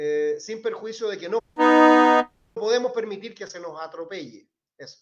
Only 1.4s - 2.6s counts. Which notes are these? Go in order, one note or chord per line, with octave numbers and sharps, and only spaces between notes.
B3 D#4